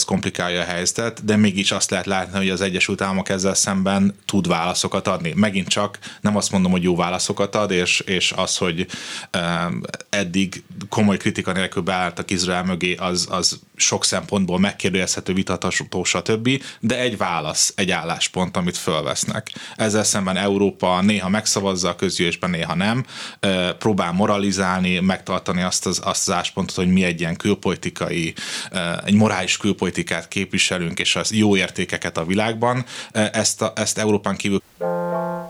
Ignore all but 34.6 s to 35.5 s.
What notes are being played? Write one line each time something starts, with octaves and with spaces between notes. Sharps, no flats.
F3 A4 C5 D#5 G5
B4 E5 G#5 C#6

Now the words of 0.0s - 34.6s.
komplikálja a helyzetet, de mégis azt lehet látni, hogy az Egyesült Államok ezzel szemben tud válaszokat adni. Megint csak nem azt mondom, hogy jó válaszokat ad, és, és az, hogy eddig komoly kritika nélkül beálltak Izrael mögé, az, az sok szempontból megkérdőjelezhető, vitatható, stb., de egy válasz, egy álláspont, amit fölvesznek. Ezzel szemben Európa néha megszavazza a közgyűlésben, néha nem, próbál moralizálni, megtartani azt az, azt az álláspontot, hogy mi egy ilyen külpolitikai, egy morális külpolitikát képviselünk, és az jó értékeket a világban. Ezt, a, ezt Európán kívül